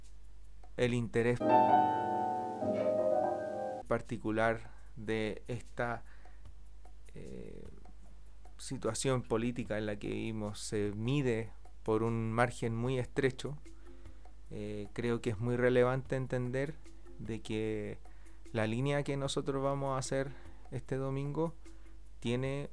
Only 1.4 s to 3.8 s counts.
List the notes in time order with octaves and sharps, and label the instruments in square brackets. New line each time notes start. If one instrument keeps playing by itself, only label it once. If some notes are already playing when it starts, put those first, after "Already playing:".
Already playing: [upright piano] A#2 A3 C4 D#4 D#5 G5
F#5 A5
F#5 A5
A2 G3 C4 D#5 G5
D5
C5 D#5
C5 D#5
D5 F#5
D#5 G5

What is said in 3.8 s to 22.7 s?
particular de esta eh, situación política en la que vivimos se mide por un margen muy estrecho, eh, creo que es muy relevante entender de que la línea que nosotros vamos a hacer este domingo tiene